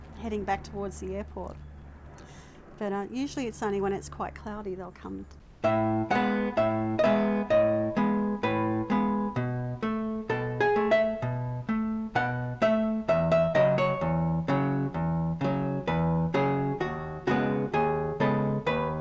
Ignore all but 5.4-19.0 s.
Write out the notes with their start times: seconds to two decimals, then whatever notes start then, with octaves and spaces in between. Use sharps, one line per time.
5.64 A2 E5
6.10 G#3 B3 F#5
6.57 A2 E5
6.99 D#5
7.04 G#3 B3 E5
7.50 A2 D#5
7.97 G#3 B3
8.43 A2 B4
8.90 G#3 B3
9.36 B2
9.83 A3
10.29 B2 A4
10.60 G#4
10.76 A3
10.91 E5
11.22 B2
11.69 A3
12.15 B2 F#5
12.62 A3 E5
13.08 E2 E5
13.32 E5
13.55 C#3 F#3 D#5
13.78 C#5
14.01 E2
14.48 C#3 F#3
14.94 E2
15.41 C#3 F#3
15.87 E2 B4
16.34 C#3 F#3 G#4
16.80 D#2 F#4
17.27 C#3 G#3 B3 F#4
17.73 D#2 G#4
18.20 C#3 G#3 B3 A4
18.66 D#2 B4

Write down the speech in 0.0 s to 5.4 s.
heading back towards the airport. But uh, usually it's only when it's quite cloudy they'll come